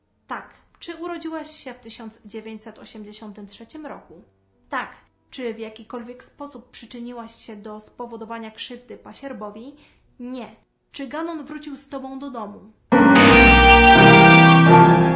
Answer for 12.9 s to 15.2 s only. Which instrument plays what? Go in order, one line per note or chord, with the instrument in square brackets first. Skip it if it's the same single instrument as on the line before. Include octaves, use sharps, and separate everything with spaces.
[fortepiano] G2 B4 [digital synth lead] A#3 [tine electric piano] C4 C#4
[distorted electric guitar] E2 G#2 [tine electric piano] D#6
[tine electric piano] B1 [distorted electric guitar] G4
[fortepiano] C3 G3 A#3 [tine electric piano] E3 C4
[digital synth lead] C#6
[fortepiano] C2 F3 A5 [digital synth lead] G#5